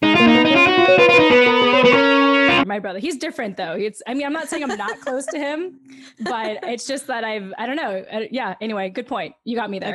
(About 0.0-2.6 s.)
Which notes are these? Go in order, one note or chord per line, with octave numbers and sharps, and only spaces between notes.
G#3 D#4
A#3 F4
D#4
B3
D#4
C#4
F4
D#4 F#4
F4
C#5
F4 B4
F4 B4
D#4
B3 B4
A#4
G#4
C#5
B3 B4
C#4 A#4
F4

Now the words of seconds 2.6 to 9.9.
My brother. He's different though. It's. I mean, I'm not saying I'm not close to him, but it's just that I've. I don't know. Uh, yeah. Anyway, good point. You got me there.